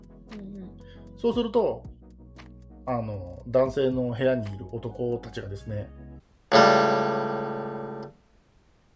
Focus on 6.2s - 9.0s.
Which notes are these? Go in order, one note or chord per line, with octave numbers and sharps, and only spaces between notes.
C#2 A2 G3